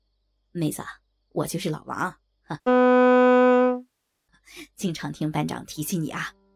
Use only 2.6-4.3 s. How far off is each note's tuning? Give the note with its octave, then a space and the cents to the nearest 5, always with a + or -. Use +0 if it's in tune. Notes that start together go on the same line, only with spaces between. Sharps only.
B3 +25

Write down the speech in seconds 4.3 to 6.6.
经常听班长提起你啊，